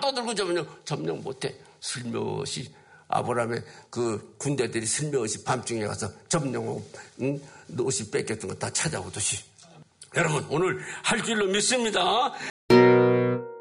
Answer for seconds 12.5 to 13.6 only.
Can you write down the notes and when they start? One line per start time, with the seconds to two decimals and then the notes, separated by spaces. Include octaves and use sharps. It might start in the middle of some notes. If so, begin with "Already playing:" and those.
12.70 B2 F#3 B3 A#4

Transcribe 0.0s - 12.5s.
떠들고 점령. 점령 못해. 슬며시 아브라함의 그 군대들이 슬며시 밤중에 가서 점령하고 응? 옷이 뺏겼던 거다 찾아오듯이 여러분 오늘 할 줄로 믿습니다.